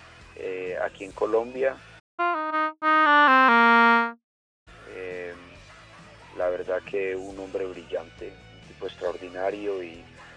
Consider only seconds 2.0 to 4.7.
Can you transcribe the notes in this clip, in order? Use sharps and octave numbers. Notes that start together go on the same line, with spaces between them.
F4
D#4
D#4
D#4
D4
C4
A#3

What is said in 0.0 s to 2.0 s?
eh, aquí en Colombia.